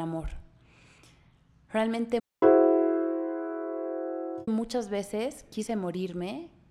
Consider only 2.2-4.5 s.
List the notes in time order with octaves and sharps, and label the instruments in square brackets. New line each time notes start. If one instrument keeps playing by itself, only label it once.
[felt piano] E4 F#4 G#4 C5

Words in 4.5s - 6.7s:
muchas veces quise morirme,